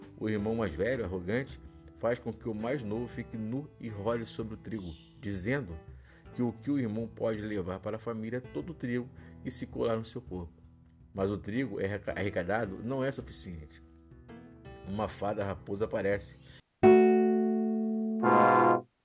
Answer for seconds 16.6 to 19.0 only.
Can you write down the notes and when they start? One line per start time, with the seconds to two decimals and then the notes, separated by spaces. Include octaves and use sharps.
16.83 A3 F#4
18.23 G#2 B2 F4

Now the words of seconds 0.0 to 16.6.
O irmão mais velho, arrogante, faz com que o mais novo fique nu e role sobre o trigo, dizendo que o que o irmão pode levar para a família é todo o trigo que se colar no seu corpo. Mas o trigo é arrecadado não é suficiente uma fada raposa aparece